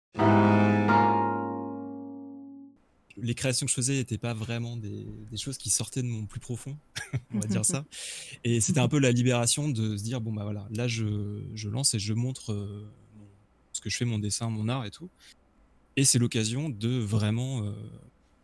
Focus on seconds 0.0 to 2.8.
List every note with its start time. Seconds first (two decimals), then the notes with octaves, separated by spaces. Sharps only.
0.18 G#2 E3 G3 B3 D#4
0.88 A#3 C#4 F4 A#4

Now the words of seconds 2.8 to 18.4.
les créations que je faisais n'étaient pas vraiment des, des, choses qui sortaient de mon plus profond, on va dire ça. Et c'était un peu la libération de se dire bon bah voilà, là je, je lance et je montre euh, ce que je fais, mon dessin, mon art et tout. Et c'est l'occasion de vraiment euh,